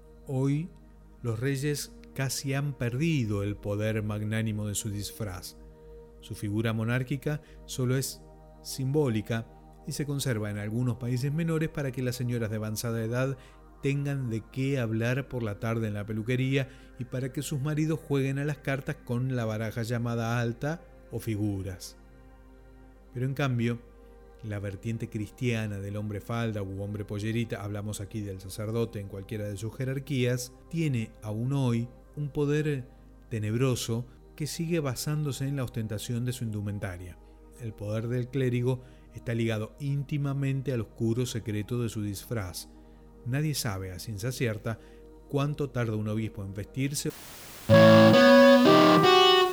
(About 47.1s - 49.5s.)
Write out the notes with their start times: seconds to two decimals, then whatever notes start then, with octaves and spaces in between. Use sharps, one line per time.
47.70 A2 E3 C#5
48.13 B3 C#5
48.65 F3 D#4 G4
49.04 F#4